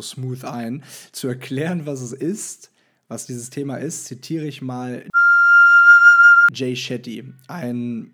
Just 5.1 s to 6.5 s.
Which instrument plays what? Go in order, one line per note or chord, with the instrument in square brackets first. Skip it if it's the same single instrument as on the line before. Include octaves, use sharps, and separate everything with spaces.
[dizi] F6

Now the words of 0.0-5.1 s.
smooth ein. Zu erklären, was es ist, was dieses Thema ist, zitiere ich mal